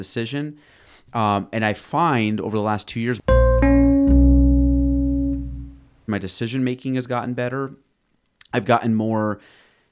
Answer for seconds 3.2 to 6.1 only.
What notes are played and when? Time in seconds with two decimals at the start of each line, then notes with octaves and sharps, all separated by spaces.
3.28 A#1 C5
3.62 C#4
4.07 B1 C#3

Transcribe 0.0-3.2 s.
decision. Um, and I find over the last two years